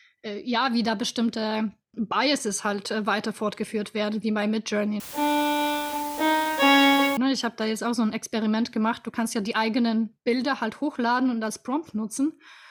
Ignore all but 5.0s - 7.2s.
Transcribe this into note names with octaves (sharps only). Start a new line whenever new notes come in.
D4
D#4
C#4 C#5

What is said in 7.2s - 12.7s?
Ne? Ich habe da jetzt auch so ein Experiment gemacht. Du kannst ja die eigenen Bilder halt hochladen und als Prompt nutzen.